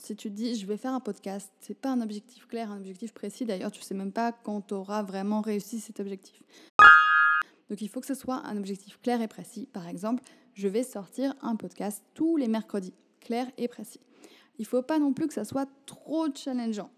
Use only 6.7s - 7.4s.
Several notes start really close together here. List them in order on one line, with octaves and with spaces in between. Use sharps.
D#6 G#6 F6 G6